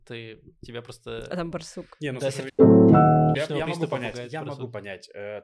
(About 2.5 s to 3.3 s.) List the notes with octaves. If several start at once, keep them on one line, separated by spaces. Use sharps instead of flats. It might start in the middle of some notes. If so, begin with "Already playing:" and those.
A2 F#3 A3 C4 A4
D#1 D#5 F#5 E6